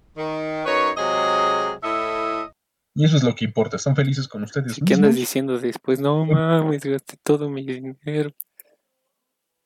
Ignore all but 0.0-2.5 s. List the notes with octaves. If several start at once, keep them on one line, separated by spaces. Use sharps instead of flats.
D#3
F#2 D#4 B4 C#5
C3 F#3 G#3 G#4 D#5
A2 E4 A4 D#5 E5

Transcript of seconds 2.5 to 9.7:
Y eso es lo que importa, están felices con ustedes que andas diciendo después, no mames, gasté todo mi dinero.